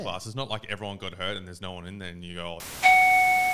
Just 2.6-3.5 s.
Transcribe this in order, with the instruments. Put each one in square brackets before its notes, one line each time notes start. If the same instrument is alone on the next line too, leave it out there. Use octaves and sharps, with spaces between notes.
[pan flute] F#5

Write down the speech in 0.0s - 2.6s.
class. It's not like everyone got hurt and there's no one in there and you go,